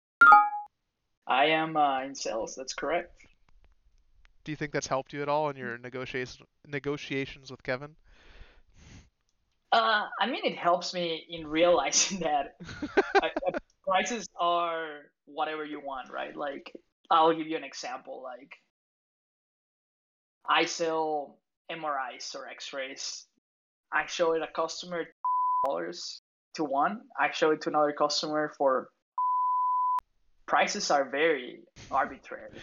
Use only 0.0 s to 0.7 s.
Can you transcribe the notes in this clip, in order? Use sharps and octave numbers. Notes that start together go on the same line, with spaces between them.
F6
D#6
G#5